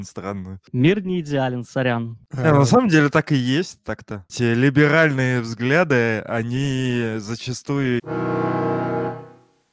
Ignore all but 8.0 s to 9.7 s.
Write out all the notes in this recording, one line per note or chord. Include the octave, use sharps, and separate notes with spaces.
F#2 B2 D#3 E3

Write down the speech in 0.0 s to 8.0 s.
странно. Мир не идеален, сорян. Не, на самом деле так и есть так-то. Те либеральные взгляды, они зачастую